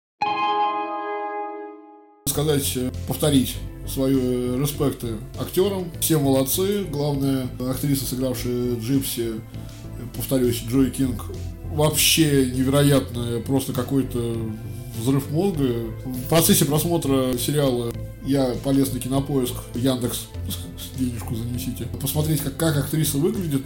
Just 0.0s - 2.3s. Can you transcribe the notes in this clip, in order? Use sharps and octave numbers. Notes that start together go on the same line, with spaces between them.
D#4 E4 G#4 G#5 C6